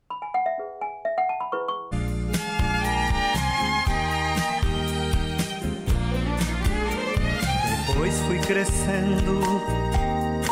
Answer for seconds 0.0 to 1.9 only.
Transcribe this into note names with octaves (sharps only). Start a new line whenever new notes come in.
B5
G#5
F#5
E5
C#4 G#4 B4
G#5
E5
F#5
A5
B5
E4 G#4 B4 C#6
C#6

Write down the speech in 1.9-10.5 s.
Depois fui crescendo